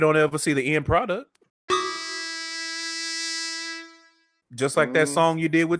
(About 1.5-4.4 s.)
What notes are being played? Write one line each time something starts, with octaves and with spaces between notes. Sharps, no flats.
E4 F#4 D6 D#6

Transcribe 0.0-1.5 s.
don't ever see the end product.